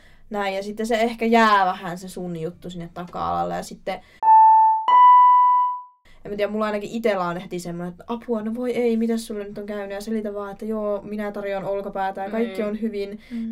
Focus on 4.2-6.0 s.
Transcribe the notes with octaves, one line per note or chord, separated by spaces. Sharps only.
A5
B5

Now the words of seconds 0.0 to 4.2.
näin. Ja sitten se ehkä jää vähän se sun juttu sinne taka-alalle ja sitten